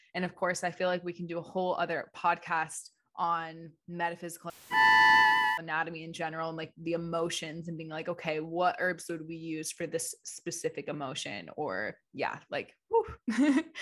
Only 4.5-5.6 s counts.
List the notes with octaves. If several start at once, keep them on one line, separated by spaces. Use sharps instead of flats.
A5 B5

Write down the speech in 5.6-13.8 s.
anatomy in general and like the emotions and being like, okay, what herbs would we use for this specific emotion? Or yeah, like, oh